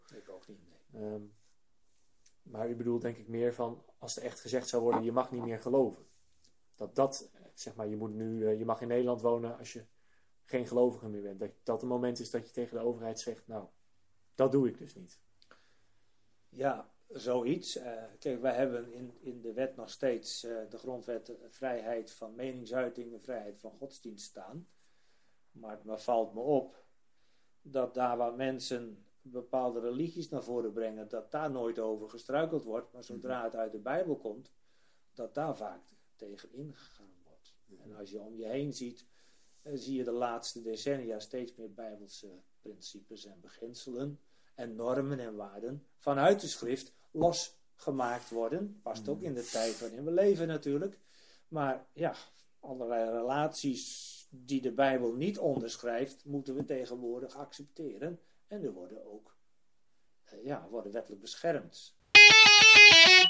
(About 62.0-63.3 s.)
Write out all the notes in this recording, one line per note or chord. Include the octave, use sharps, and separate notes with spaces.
G#4
A4
G#4
A4
G#4
E4
F#4